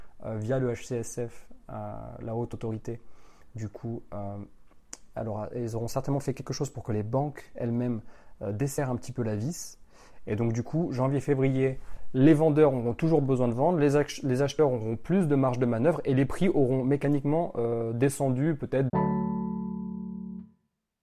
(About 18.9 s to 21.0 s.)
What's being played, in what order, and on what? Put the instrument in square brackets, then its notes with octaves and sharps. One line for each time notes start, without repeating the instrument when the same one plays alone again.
[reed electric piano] D2 F#3 A3 A5 B5